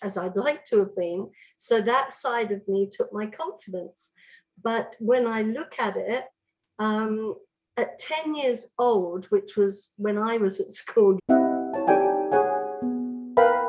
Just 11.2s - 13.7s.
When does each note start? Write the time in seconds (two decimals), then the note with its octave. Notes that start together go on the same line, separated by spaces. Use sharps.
11.29 C4 E4 G4 D#5 E5 F#5
11.74 E4 C#5 A5
11.87 D#4 G4 A4 D5 G5 G#5
12.32 G#4 C#5 F#5 G#5
12.82 B3
13.37 A#4 B4 F5 G5 B5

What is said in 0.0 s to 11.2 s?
as I'd like to have been. So that side of me took my confidence. But when I look at it, um, at 10 years old, which was when I was at school,